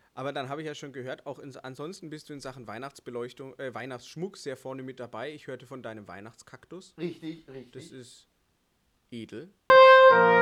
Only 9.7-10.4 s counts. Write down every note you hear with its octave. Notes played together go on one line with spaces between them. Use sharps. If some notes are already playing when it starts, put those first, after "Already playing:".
Already playing: C5
A#2 F3 A#4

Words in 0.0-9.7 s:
Aber dann habe ich ja schon gehört, auch in, ansonsten bist du in Sachen Weihnachtsbeleuchtung, äh, Weihnachtsschmuck sehr vorne mit dabei. Ich hörte von deinem Weihnachtskaktus. Richtig, richtig. Das ist edel.